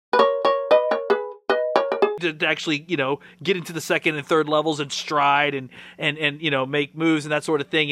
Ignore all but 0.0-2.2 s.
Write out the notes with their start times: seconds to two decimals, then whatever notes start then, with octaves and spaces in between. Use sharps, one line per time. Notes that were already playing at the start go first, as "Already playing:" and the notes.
0.13 B4
0.19 A#4 C#5
0.45 A#4 C#5
0.71 B4 D#5
0.91 A#4 C#5
1.10 G#4 B4
1.50 B4 D#5
1.76 A#4 C#5
1.92 A#4
2.02 G#4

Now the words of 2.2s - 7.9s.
to, to, actually, you know, get into the second and third levels and stride and and and you know make moves and that sort of thing.